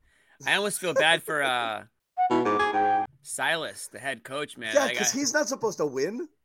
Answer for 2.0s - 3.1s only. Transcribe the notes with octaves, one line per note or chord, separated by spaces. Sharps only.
F#5
B2 E4
G#2 D6
G#4
G#2 G5